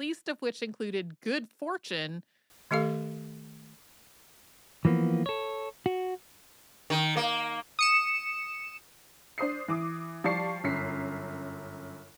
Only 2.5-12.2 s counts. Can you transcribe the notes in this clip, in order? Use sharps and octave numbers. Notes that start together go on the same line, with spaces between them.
D#3 A3 G4 A4 F5
E3 F3 A#3 B3
A4 C#5
F#4
D#3
A#3
D#6 C#7 E7
D4 C5 D#6 C7
E3 D6 D#6
F3 G3 D5 A5 C#6 C7
G1 F#2 B6 C7